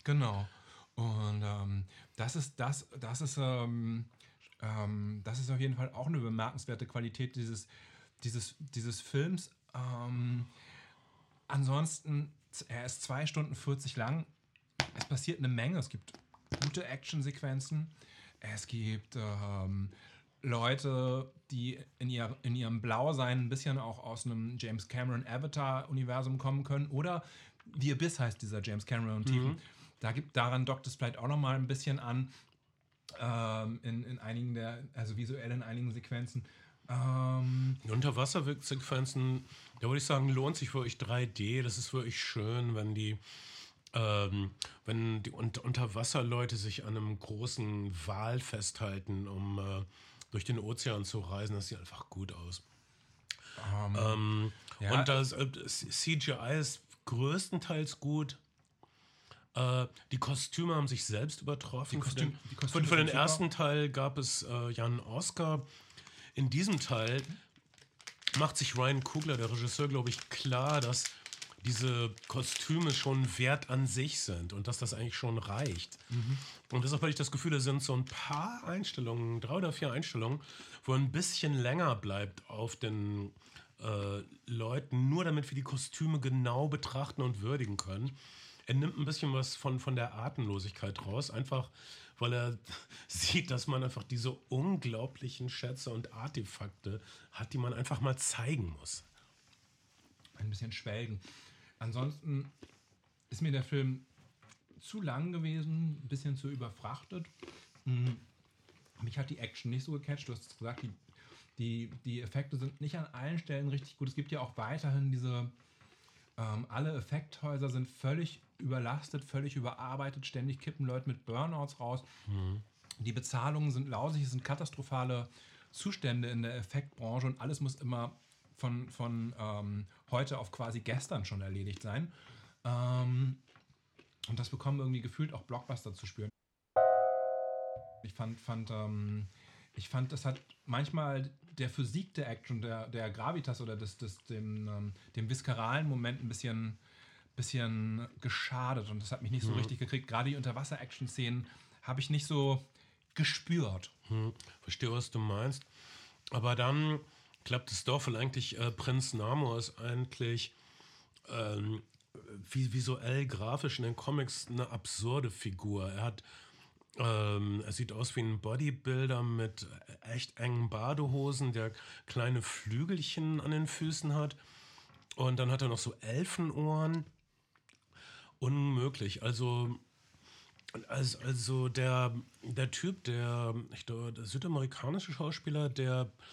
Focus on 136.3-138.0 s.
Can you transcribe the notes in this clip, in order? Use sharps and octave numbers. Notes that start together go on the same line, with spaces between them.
C5 D#5 E5 F#5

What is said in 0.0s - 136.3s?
Genau. Und ähm, das ist, das, das ist, ähm, ähm, das ist auf jeden Fall auch eine bemerkenswerte Qualität dieses, dieses, dieses Films. Ähm, ansonsten, er ist zwei Stunden 40 lang. Es passiert eine Menge. Es gibt gute Actionsequenzen. Es gibt ähm, Leute, die in, ihr, in ihrem Blausein ein bisschen auch aus einem James Cameron Avatar-Universum kommen können. Oder The Abyss heißt dieser James Cameron-Titel. Mhm. Da gibt, daran dockt es vielleicht auch nochmal ein bisschen an, ähm, in, in einigen der, also visuell in einigen Sequenzen. Ähm, Unterwassersequenzen, da würde ich sagen, lohnt sich wirklich 3D. Das ist wirklich schön, wenn die, ähm, wenn die Unter Unterwasserleute sich an einem großen Wal festhalten, um äh, durch den Ozean zu reisen. Das sieht einfach gut aus. Um, ähm, ähm, ja. Und das äh, CGI ist größtenteils gut. Äh, die Kostüme haben sich selbst übertroffen. Die Kostüm, für den, die Kostüme für den ersten Teil gab es äh, ja einen Oscar. In diesem Teil macht sich Ryan Kugler, der Regisseur, glaube ich, klar, dass diese Kostüme schon wert an sich sind und dass das eigentlich schon reicht. Mhm. Und deshalb habe ich das Gefühl, da sind so ein paar Einstellungen, drei oder vier Einstellungen, wo ein bisschen länger bleibt auf den äh, Leuten, nur damit wir die Kostüme genau betrachten und würdigen können. Er nimmt ein bisschen was von, von der Atemlosigkeit raus, einfach weil er sieht, dass man einfach diese unglaublichen Schätze und Artefakte hat, die man einfach mal zeigen muss. Ein bisschen schwelgen. Ansonsten ist mir der Film zu lang gewesen, ein bisschen zu überfrachtet. Mhm. Mich hat die Action nicht so gecatcht. Du hast gesagt, die, die, die Effekte sind nicht an allen Stellen richtig gut. Es gibt ja auch weiterhin diese. Ähm, alle Effekthäuser sind völlig überlastet, völlig überarbeitet. Ständig kippen Leute mit Burnouts raus. Mhm. Die Bezahlungen sind lausig, es sind katastrophale Zustände in der Effektbranche und alles muss immer von, von ähm, heute auf quasi gestern schon erledigt sein. Ähm, und das bekommen irgendwie gefühlt auch Blockbuster zu spüren.